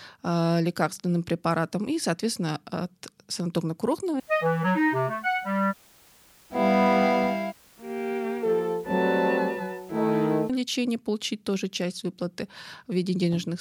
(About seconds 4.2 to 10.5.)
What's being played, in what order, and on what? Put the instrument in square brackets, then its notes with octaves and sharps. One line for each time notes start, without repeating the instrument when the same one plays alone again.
[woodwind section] D#5
E3
F#3
D#4
C3
A3
F#5
G3
[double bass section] G3 [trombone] B3 [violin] E4 F5
[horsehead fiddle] A#3 G4
[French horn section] F3 A4
[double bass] F#3 [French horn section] G3 A3 C4 [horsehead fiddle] B4 A5
[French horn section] D#3 [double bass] A3 [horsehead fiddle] E4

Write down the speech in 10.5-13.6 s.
лечения получить тоже часть выплаты в виде денежных